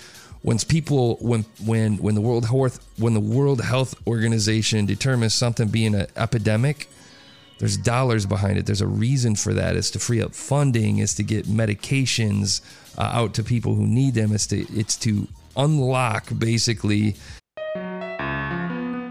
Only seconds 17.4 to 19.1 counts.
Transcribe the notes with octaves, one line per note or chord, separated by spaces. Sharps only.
D#5
F#3
E5
C#2
F3
B3
B3